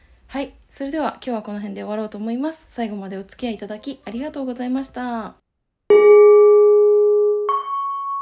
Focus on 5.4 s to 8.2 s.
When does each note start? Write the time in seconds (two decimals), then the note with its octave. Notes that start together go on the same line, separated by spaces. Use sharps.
5.90 G#4
7.49 C#6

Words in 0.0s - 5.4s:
はいそれでは今日はこの辺で終わろうと思います。最後までお付き合いいただきありがとうございました。